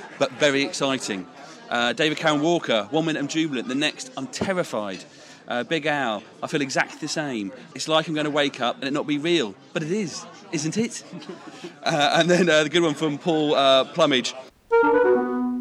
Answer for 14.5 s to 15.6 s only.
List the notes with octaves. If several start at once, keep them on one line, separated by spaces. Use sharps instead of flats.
A#4
D4
B4
F#4
B3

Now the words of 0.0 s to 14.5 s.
but very exciting. Uh, David Karen Walker, one minute I'm jubilant, the next I'm terrified. Uh, Big Al, I feel exactly the same. It's like I'm going to wake up and it not be real, but it is, isn't it? uh, and then uh, the good one from Paul uh, Plumage.